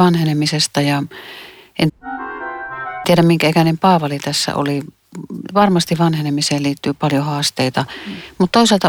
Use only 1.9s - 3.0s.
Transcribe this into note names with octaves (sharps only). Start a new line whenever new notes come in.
C4 C#4 A#4 F#5
D4 E4 F#4 G#4 A#4 C5
F4 F#4 B4 E5 F5 G5
C3 C4
F#5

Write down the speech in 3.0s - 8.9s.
tiedä minkä ikäinen Paavali tässä oli. Varmasti vanhenemiseen liittyy paljon haasteita, mm. mutta toisaalta